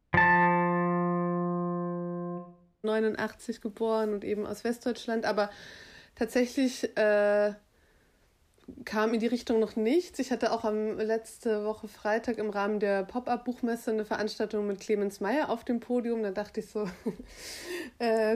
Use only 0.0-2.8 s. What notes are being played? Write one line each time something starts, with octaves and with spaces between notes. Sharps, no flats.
F3 A5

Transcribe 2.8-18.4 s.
89 geboren und eben aus Westdeutschland, aber tatsächlich äh, kam in die Richtung noch nichts. Ich hatte auch am letzte Woche Freitag im Rahmen der Pop-up-Buchmesse eine Veranstaltung mit Clemens Meyer auf dem Podium. Da dachte ich so, äh,